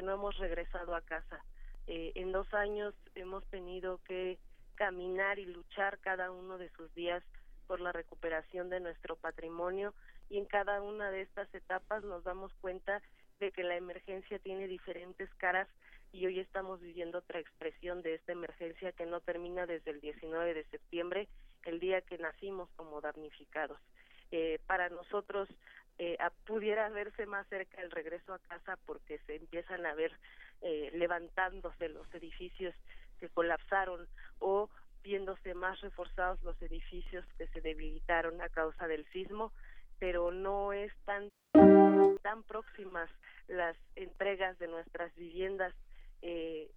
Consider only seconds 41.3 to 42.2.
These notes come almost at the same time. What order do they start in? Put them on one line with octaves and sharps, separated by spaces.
D#4 G4 G3